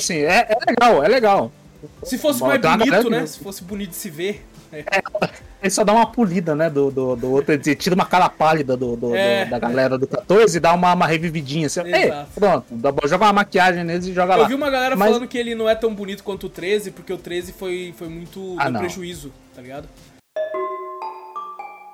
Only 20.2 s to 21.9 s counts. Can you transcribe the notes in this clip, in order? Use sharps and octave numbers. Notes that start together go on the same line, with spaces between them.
D#5
F#4
A5
D6
G#5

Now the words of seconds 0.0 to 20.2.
Assim, é, é legal, é legal. se fosse mais bonito, né? Se fosse bonito de se ver. Ele só dá uma polida, né, do, do, do outro, ele tira uma cara pálida do, do- É. do- da galera do 14 e dá uma, uma revividinha. Assim, Ei, pronto, joga uma maquiagem neles e joga Eu lá. vi uma galera Mas- falando que ele não é tão bonito quanto o 13, porque o 13 foi, foi muito. Ah, prejuízo, tá ligado?